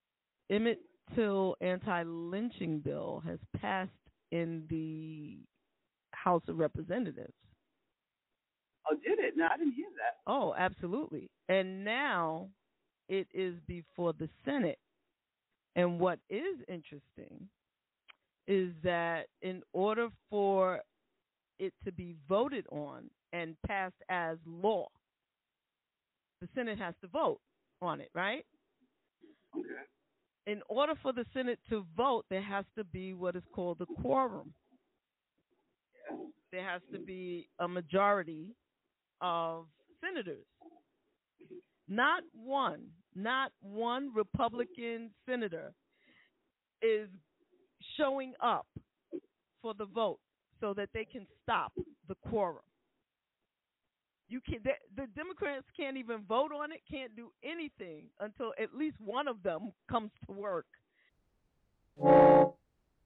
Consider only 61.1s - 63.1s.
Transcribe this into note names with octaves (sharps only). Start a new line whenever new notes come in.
D3 F3 C#4